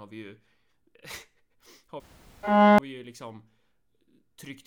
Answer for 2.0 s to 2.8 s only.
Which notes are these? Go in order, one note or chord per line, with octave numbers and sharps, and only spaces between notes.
G#3